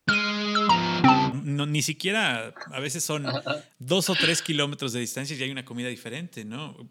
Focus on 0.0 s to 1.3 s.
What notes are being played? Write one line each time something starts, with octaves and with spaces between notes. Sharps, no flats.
G#3 F6 D#7
E6
F3 B3 A#5
C#3 G3 C4 A5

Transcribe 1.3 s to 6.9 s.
ni siquiera, a veces son dos o tres kilómetros de distancia y hay una comida diferente, ¿no?